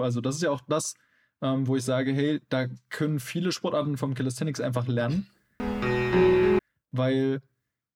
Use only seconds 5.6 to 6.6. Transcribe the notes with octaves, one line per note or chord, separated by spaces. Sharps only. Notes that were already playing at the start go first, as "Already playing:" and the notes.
Already playing: E2 G#3 B3
B2
E2 F#3
G#3